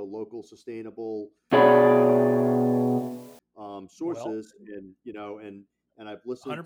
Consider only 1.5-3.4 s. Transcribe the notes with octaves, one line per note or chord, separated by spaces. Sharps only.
B2 G#4 C#5 D5 B5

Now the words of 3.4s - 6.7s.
um, sources well, and you know and and i've listened 100%.